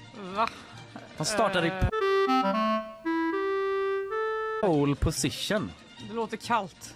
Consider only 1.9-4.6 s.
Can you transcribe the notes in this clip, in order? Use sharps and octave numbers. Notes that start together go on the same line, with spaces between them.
A4
G4
C4
G3
A3
E4
G4
A4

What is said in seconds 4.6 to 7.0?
pole position. Det låter kallt.